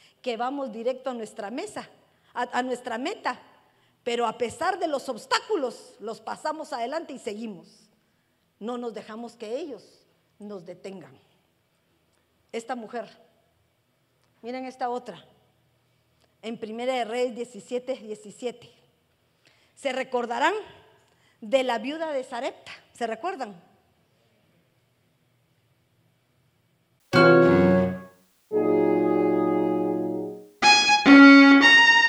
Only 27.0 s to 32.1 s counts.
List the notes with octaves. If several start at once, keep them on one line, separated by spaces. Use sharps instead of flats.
C3 E3 F4 F#4 C#5 F6
F#2
A#2 F#3 D#4 G#4
G#5
C#4
A#5